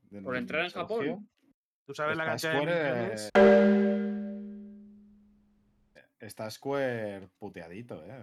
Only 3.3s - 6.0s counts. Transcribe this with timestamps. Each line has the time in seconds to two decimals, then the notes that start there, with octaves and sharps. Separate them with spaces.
3.35 G#3 G4 A#4 D5